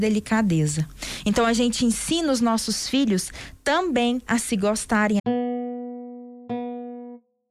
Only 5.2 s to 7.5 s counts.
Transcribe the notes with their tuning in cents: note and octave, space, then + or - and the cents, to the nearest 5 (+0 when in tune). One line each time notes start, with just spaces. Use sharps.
B3 -20
B3 -30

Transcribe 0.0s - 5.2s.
delicadeza. Então a gente ensina os nossos filhos também a se gostarem,